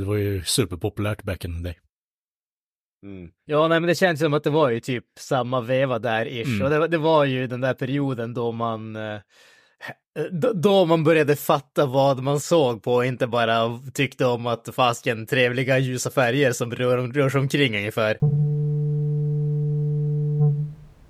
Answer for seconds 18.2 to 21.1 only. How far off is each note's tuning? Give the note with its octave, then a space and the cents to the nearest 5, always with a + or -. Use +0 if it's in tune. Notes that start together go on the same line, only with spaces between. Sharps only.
D3 +15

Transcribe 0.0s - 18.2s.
var ju superpopulärt back in the day. Mm. Ja, nej men det känns som att det var ju typ samma veva där ish. Mm. Och det, det, var ju den där perioden då man eh, då man började fatta vad man såg på och inte bara tyckte om att fasken trevliga ljusa färger som rör, rör sig omkring ungefär.